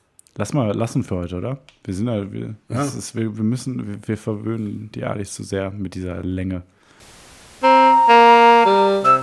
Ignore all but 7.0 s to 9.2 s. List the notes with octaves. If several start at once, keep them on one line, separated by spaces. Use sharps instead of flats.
C4 A#5
A#3
G3
C3 E6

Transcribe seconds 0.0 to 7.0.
lass mal lassen für heute, oder? Wir sind halt, wir, Ja. ist, wir, wir müssen, wir, wir verwöhnen die Alis zu sehr mit dieser Länge,